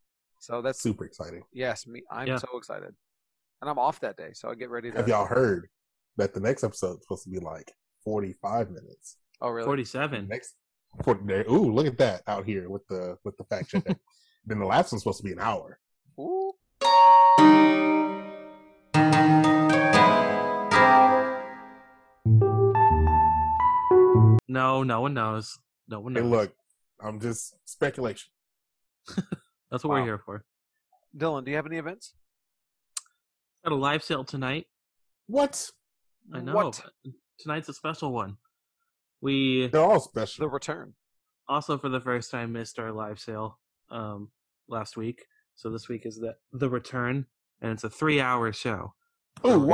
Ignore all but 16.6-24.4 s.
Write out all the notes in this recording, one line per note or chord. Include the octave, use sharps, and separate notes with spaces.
C#5 A#5
G3 D#4
D#3
D#3
D#4
C#5 G5
G#3 B3 E4
C4 E4 G4 G#4 A#4
A2
G4
A5
D#2
A5
B5
F#4
A2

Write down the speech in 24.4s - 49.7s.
No, no one knows. No one Hey, look, I'm just speculation. That's what Wow. we're here for. Dylan, do you have any events? Got a live sale tonight. What? I know. What? Tonight's a special one. We They're all special. The return. also, for the first time, missed our live sale um, last week. So this week is the the return, and it's a three hour show. Oh, wait.